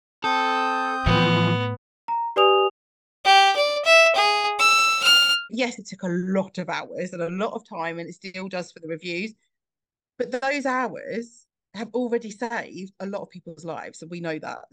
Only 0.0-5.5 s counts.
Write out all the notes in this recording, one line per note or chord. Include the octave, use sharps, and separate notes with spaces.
C4 A4 D#6 G6
A2 E3 F3 B3
A#5
G4 B4 D5 G#5 D#6 F7
G4
D5
E5
G#4
E6
F6